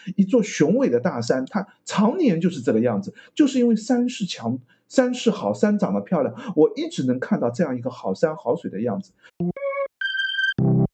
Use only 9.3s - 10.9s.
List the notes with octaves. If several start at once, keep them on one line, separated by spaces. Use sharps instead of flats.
F3
C#5
G6
C3 E3 G3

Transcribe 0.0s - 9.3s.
一座雄伟的大山，它常年就是这个样子，就是因为山势强。山势好，山长得漂亮，我一直能看到这样一个好山好水的样子。